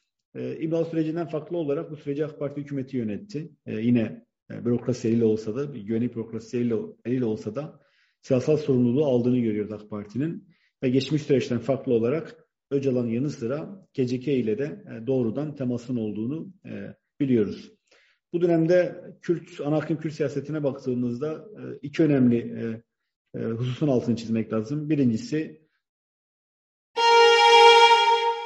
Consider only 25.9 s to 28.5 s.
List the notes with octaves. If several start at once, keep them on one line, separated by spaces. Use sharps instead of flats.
G#4 A#4